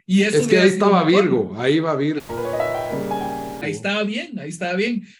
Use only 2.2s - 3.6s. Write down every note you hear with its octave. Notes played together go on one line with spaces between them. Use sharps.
A#2 A#3 A#4 B4
C#5
D#5
E5
G5
C#3 G3 A#3
G#5
G5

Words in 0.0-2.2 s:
Y eso es que ahí estaba Virgo, ahí va Virgo.